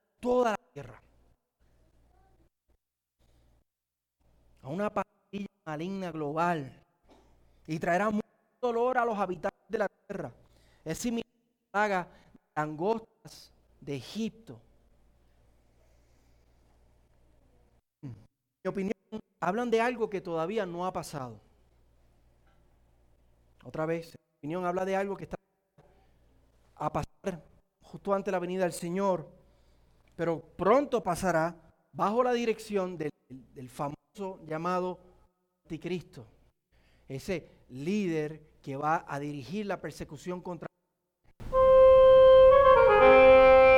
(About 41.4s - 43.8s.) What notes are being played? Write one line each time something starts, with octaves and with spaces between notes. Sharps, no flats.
C5
C#5
C5
A#4
G#4
C4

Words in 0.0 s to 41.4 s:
toda la tierra. A una pandilla maligna global. Y traerá mucho dolor a los habitantes de la tierra. Es similar a la plaga de langostas de Egipto. Mi opinión, hablan de algo que todavía no ha pasado. Otra vez, mi opinión, habla de algo que está a pasar justo ante la venida del Señor, pero pronto pasará bajo la dirección del, famoso llamado anticristo, ese líder que va a dirigir la persecución contra